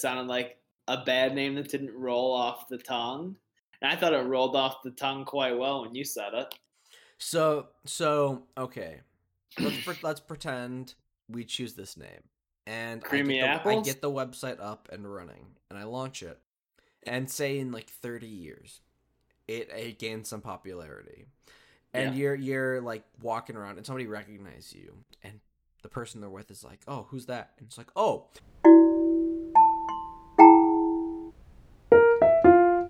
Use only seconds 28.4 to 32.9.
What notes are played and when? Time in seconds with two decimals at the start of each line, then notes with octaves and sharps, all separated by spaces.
28.64 E4 F#4 D5
29.55 A5
29.89 C6
30.38 E4 G#4 F#5 G5 A5 A#5
31.92 A#4
32.22 E5
32.44 F4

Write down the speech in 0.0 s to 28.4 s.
sounded like a bad name that didn't roll off the tongue, and I thought it rolled off the tongue quite well when you said it. So, so okay, let's pre- let's pretend we choose this name, and Creamy I get, the, I get the website up and running, and I launch it, and say in like 30 years, it, it gains some popularity, and Yeah. you're you're like walking around, and somebody recognizes you, and the person they're with is like, "Oh, who's that?" And it's like, "Oh,